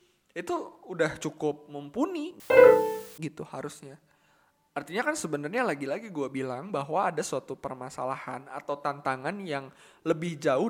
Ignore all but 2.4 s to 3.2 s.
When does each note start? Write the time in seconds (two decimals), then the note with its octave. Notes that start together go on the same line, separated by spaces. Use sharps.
2.50 C5
2.57 B4
2.64 A4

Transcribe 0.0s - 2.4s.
itu udah cukup mumpuni